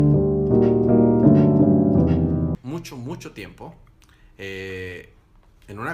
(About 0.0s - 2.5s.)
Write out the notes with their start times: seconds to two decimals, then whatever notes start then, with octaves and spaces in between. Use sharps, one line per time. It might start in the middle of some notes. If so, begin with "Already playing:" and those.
Already playing: D2 D3 G3
0.14 D2 D3 G3
0.50 A#2 G3 A#3 D#4 F#4
0.87 A#2 G3 A#3 D#4 F#4
1.23 G2 D3 F#3 A3 C#4
1.59 G2 D3 F#3 A3 C#4
1.95 E2 C3 D#3
2.32 C3 D#3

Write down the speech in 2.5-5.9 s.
mucho, mucho tiempo, eh, en una